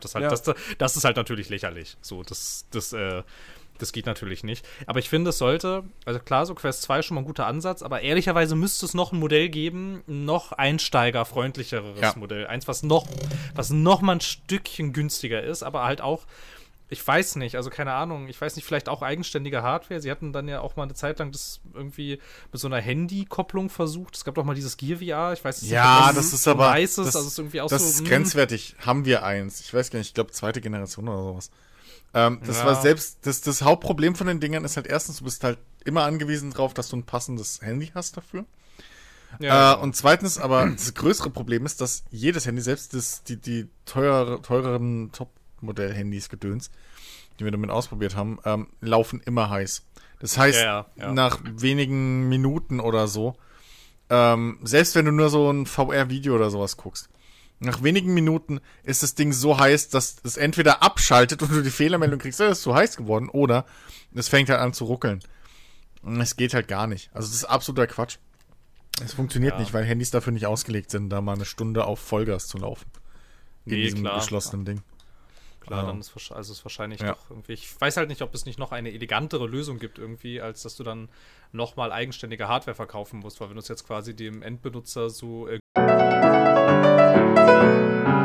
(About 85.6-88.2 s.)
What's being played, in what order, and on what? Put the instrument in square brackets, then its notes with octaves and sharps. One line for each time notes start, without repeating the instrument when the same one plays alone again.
[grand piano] B2 F#3 A3 F#5
E5
F#5
F#5
C#3 E3 A3 E5
F#5
E5
C#5
D3 G3 C#5
D5
E5
A2 F#3 A3
E5
B4
B2 F#3 A3
C#3 G3